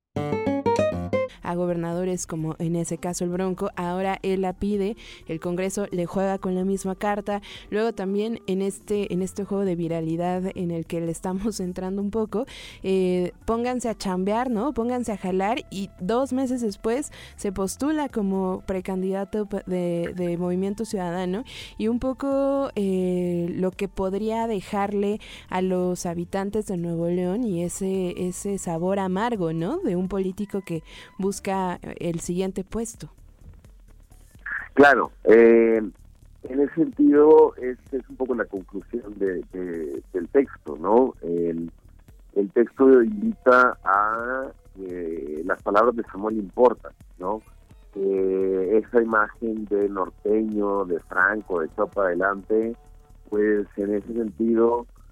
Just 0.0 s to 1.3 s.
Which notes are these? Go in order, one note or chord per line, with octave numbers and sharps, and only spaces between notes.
D3
A4
C#4
A#4
D#5
F2
C5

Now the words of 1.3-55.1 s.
a gobernadores como en ese caso el Bronco, ahora él la pide, el Congreso le juega con la misma carta, luego también en este, en este juego de viralidad en el que le estamos entrando un poco, eh, pongan pónganse a chambear, ¿no? Pónganse a jalar y dos meses después se postula como precandidato de, Movimiento Ciudadano y un poco eh, lo que podría dejarle a los habitantes de Nuevo León y ese, ese sabor amargo, ¿no? De un político que busca el siguiente puesto. Claro, eh, en ese sentido es, es un poco la conclusión de, de, del texto, ¿no? El, el texto invita a que las palabras de Samuel importan, ¿no? Eh, esa imagen de norteño, de Franco, de echado para adelante, pues en ese sentido